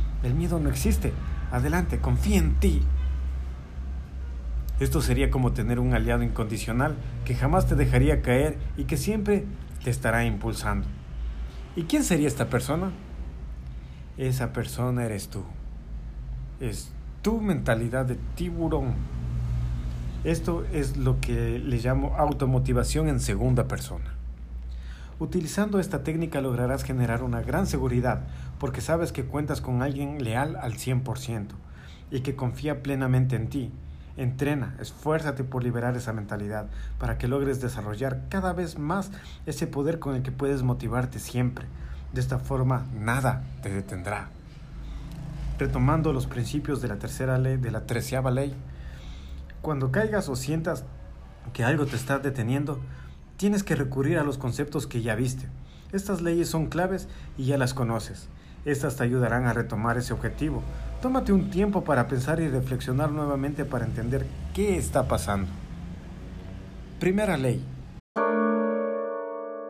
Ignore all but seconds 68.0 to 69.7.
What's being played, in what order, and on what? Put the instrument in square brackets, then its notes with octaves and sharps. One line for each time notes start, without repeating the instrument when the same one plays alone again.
[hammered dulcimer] A3 D4 A#4 C#5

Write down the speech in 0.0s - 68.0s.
el miedo no existe, adelante, confía en ti. Esto sería como tener un aliado incondicional que jamás te dejaría caer y que siempre te estará impulsando. ¿Y quién sería esta persona? Esa persona eres tú es tu mentalidad de tiburón. Esto es lo que le llamo automotivación en segunda persona. Utilizando esta técnica lograrás generar una gran seguridad porque sabes que cuentas con alguien leal al 100% y que confía plenamente en ti. Entrena, esfuérzate por liberar esa mentalidad para que logres desarrollar cada vez más ese poder con el que puedes motivarte siempre. De esta forma, nada te detendrá retomando los principios de la tercera ley, de la treceava ley. Cuando caigas o sientas que algo te está deteniendo, tienes que recurrir a los conceptos que ya viste. Estas leyes son claves y ya las conoces. Estas te ayudarán a retomar ese objetivo. Tómate un tiempo para pensar y reflexionar nuevamente para entender qué está pasando. Primera ley.